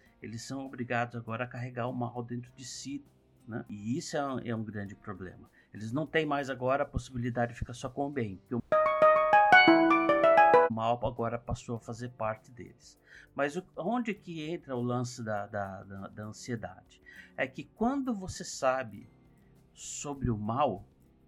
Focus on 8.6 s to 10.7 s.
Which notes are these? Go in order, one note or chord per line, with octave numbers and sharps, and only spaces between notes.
D#5
C#6
D#5
C#6
G#5
F#5
E4
D6
D5
E5
G#5
B4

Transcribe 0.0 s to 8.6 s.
Eles são obrigados agora a carregar o mal dentro de si né? E isso é um, é um, grande problema. Eles não têm mais agora a possibilidade de ficar só com o bem, porque o